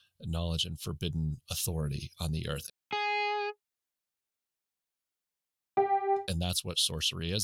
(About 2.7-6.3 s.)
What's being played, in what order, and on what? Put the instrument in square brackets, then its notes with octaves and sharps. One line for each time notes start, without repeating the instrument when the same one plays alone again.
[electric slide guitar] G#4
[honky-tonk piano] G4